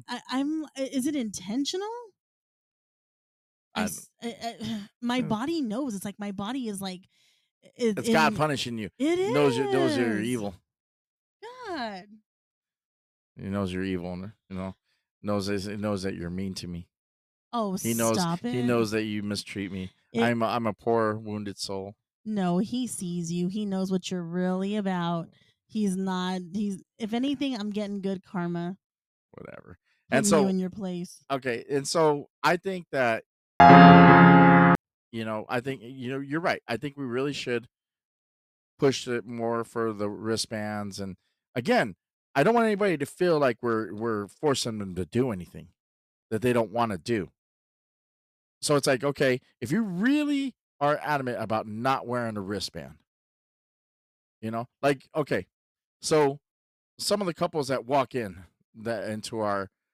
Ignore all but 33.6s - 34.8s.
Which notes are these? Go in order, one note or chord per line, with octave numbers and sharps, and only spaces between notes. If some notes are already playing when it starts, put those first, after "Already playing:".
Already playing: F2 F5 G#5
C#3 F3
F2
C#3 F3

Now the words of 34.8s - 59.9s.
you know, I think you know you're right. I think we really should push it more for the wristbands. And again, I don't want anybody to feel like we're we're forcing them to do anything that they don't want to do. So it's like, okay, if you really are adamant about not wearing a wristband, you know, like okay, so some of the couples that walk in that into our